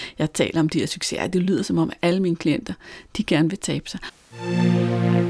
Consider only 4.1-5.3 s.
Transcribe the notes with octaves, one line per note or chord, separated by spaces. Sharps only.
A#2 F3 A5